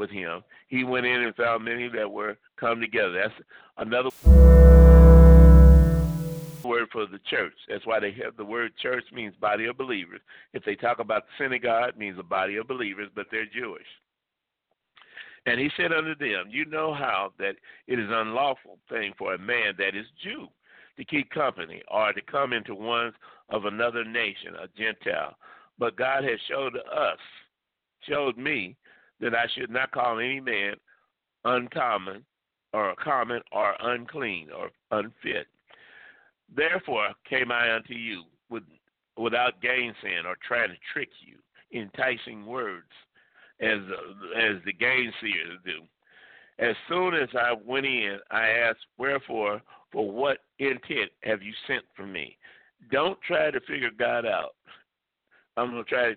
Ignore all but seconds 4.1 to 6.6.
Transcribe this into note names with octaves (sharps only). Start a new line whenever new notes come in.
C2 D3 E3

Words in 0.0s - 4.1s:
with him, he went in and found many that were come together. That's another